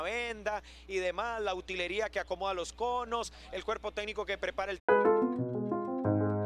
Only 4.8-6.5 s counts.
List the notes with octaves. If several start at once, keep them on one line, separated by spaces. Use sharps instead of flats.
G#3 G#4 B4
F4 A4
B3
B2
G#3
F4
C4
G#2
G#3